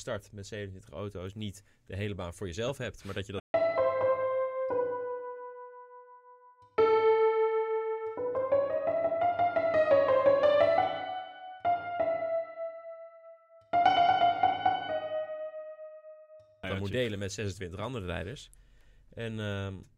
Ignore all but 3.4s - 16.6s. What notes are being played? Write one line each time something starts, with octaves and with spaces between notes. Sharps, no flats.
E5
C5
C5
B4
A4
B4
C5
C#5
D#5
E5
E5
F5
F5
E5
D#5
C#5
C5
C#5
D5
E5
F#5
F5
E5
F5
F#5
F5
F#5
F5
F#5
F#5
D#5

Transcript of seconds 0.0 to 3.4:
start met 27 auto's niet de hele baan voor jezelf hebt, maar dat je dat